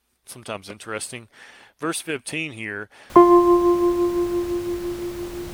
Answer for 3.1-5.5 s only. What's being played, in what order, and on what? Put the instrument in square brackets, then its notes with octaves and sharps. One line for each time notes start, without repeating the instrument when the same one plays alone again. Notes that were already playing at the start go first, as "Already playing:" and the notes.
[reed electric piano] F4 C6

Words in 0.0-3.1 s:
sometimes interesting. Verse 15 here